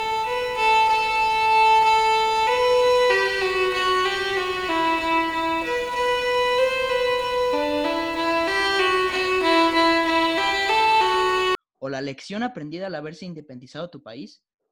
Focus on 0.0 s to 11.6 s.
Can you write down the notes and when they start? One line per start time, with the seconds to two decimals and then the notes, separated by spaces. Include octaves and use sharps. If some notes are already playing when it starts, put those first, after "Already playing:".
Already playing: A4
0.25 B4
0.56 A4
0.89 A4
1.84 A4
2.47 B4
3.10 G4
3.41 F#4
3.73 F#4
4.05 G4
4.37 F#4
4.69 E4
5.00 E4
5.31 E4
5.63 B4
5.95 B4
6.58 C5
6.89 B4
7.21 B4
7.53 D4
7.84 E4
8.16 E4
8.47 G4
8.79 F#4
9.11 F#4
9.42 E4
9.74 E4
10.06 E4
10.37 G4
10.69 A4
11.00 F#4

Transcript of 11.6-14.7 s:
o la lección aprendida al haberse independizado tu país